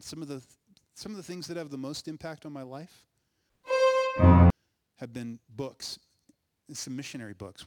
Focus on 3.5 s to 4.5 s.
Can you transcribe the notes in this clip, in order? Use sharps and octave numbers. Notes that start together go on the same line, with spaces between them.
C5
F2 B2 D#3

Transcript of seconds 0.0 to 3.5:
Some of the some of the things that have the most impact on my life